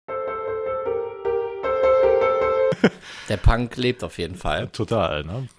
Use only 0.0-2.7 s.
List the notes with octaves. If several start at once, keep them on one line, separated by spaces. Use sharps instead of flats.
A4 C5
A4 C5
A4 C5
A4
G4 A#4
G4 A#4
A4 C5
A4 C5
G4 A#4
A4 C5
A4 C5